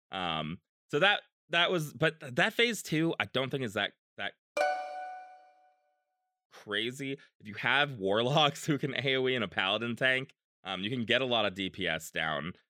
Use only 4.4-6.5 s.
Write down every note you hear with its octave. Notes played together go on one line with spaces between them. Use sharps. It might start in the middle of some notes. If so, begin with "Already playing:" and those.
D5 F#5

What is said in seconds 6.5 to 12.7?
crazy. If you have warlocks who can AoE in a paladin tank, um, you can get a lot of DPS down.